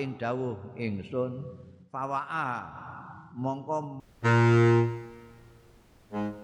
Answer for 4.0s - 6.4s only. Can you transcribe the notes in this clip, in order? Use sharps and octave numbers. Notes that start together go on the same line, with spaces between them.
A#2
G#2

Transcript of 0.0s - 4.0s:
ing dawuh ingsun. Fawa'a mongko